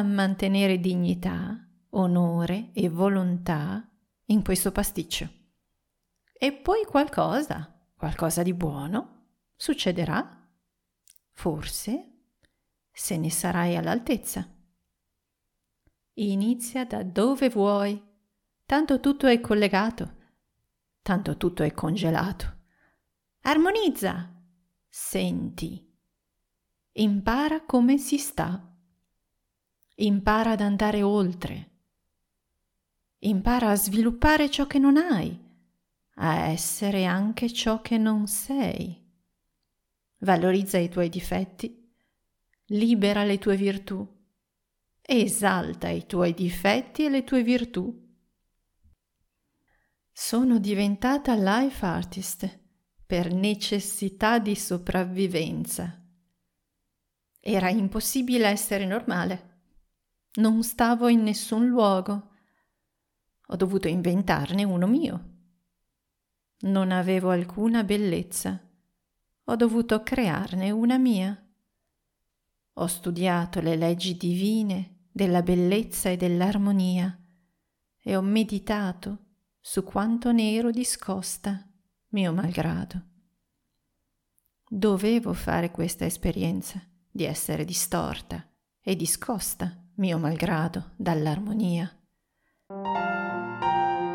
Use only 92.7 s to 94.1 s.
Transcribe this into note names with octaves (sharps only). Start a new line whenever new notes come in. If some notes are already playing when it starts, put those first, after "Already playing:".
Already playing: G3
A#5
F3 F5 A5
A#2
F3 G5 A#5
F3